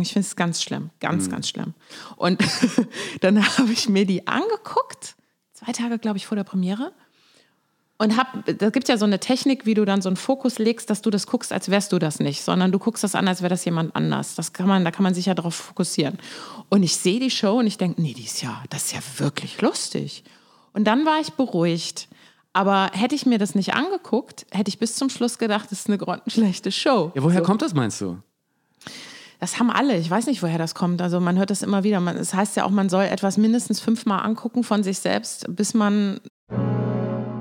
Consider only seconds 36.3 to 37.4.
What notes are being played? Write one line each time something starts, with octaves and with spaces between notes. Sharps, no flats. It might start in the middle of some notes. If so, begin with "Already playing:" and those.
B2 F#3 G#3 A3 C#4